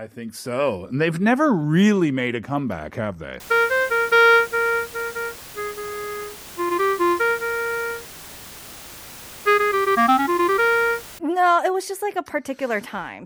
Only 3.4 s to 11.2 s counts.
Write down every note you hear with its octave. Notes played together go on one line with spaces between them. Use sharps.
A#4
C5
A#4
A#4
A#4
A#4
A#4
G#4
G#4
F4
F4
G4
F4
A#4
A#4
G#4
G#4
G4
G4
A#3
C4
C#4
F4
F4
G4
A#4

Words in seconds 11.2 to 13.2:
No, it was just like a particular time.